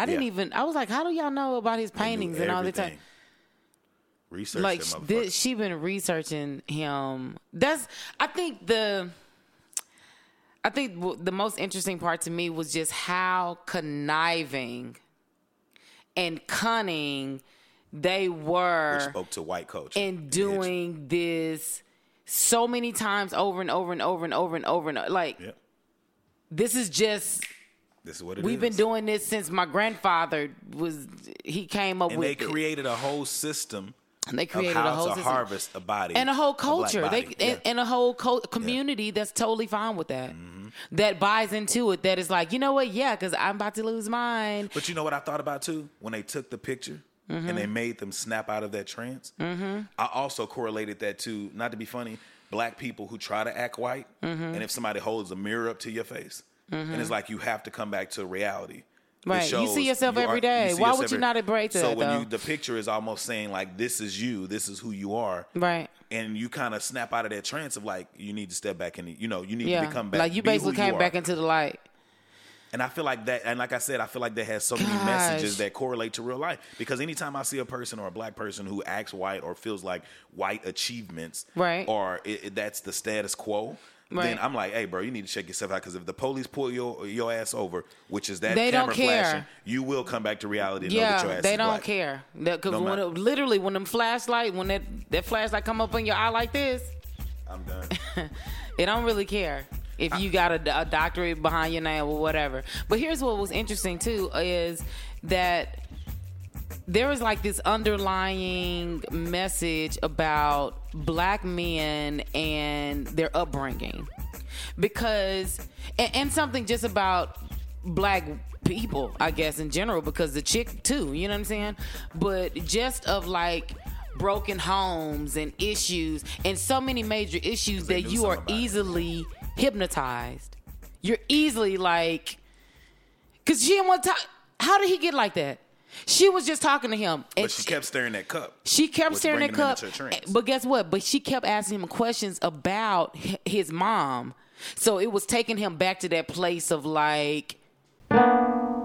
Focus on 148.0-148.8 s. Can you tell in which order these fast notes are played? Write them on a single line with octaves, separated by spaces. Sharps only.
D4 A#3 B3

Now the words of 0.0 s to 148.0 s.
I didn't Yeah. even. I was like, how do y'all know about his paintings and all the time? Research Like this, she been researching him. That's I think the. I think the most interesting part to me was just how conniving and cunning they were which spoke to white culture. in doing this so many times over and over and over and over and over and over. like Yep. this is just This is what it we've been doing this since my grandfather was he came up and with they it. created a whole system. And they created a whole to system. harvest a body and a whole a culture they body. and, and a whole co- community that's totally fine with that mm-hmm. that buys into it that is like you know what yeah because i'm about to lose mine But you know what I thought about too when they took the picture Mhm. and they made them snap out of that trance. mm-hmm. I also correlated that to not to be funny, black people who try to act white, Mhm. and if somebody holds a mirror up to your face, and it's like you have to come back to reality. It Right. You see yourself you every are- day. you Why would you every- not embrace So that, So when though? you the picture is almost saying like this is you, this is who you are, right and you kind of snap out of that trance of like you need to step back and you know you need yeah to come back. like you basically came are. back into the light And I feel like that, and like I said, I feel like that has so many messages that correlate to real life. Because anytime I see a person or a black person who acts white or feels like white achievements, Right. or it, it- that's the status quo, then I'm like, hey, bro, you need to check yourself out. Because if the police pull your your ass over, which is that They camera flashing, you will come back to reality and know that your yeah ass they don't black. care because No when it, literally when them flashlight when that that flashlight come up in your eye like this I'm done. They don't really care if you got a, a doctorate behind your name or whatever. But here's what was interesting too is that there was like this underlying message about black men and their upbringing because and, and something just about black people i guess in general because the chick too you know what i'm saying but just of like broken homes and issues and so many major issues that you are easily it. Hypnotized you're easily like because she didn't want to talk how did he get like that she was just talking to him and But she kept staring at cup. she kept staring at Cup, trance. Eh, but guess what? But she kept asking him questions about his mom. So it was taking him back to that place of like,